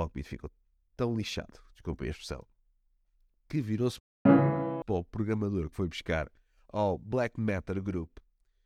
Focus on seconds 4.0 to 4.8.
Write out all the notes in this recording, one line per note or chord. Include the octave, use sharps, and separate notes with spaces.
C#3
E3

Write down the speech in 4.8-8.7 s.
para o programador que foi buscar ao Black Matter Group